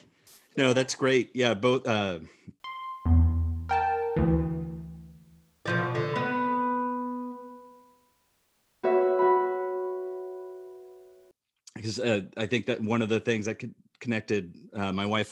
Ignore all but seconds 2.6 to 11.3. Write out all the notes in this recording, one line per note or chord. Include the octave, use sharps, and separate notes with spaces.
C6
E2
A#4 G5 A5
D2 E3
B2 F3 D5
D3
B3
F#4 B4 C#5 E5
F#4 B5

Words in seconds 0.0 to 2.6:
No, that's great. Yeah, both uh,